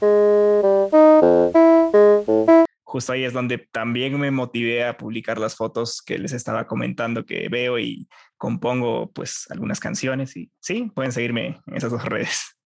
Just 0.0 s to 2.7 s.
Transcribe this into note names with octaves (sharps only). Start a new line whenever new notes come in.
G#3
G3
D#4
F2
E4
G#3
A2
E4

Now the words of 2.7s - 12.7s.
justo ahí es donde también me motivé a publicar las fotos que les estaba comentando que veo y compongo pues algunas canciones y sí, pueden seguirme en esas dos redes.